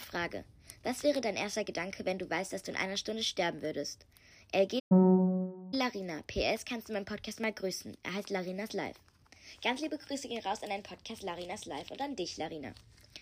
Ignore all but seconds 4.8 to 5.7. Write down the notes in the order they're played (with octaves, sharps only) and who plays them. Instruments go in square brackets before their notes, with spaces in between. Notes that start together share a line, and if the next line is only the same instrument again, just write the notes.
[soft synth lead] F#3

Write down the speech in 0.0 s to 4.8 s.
Frage. Was wäre dein erster Gedanke, wenn du weißt, dass du in einer Stunde sterben würdest? LG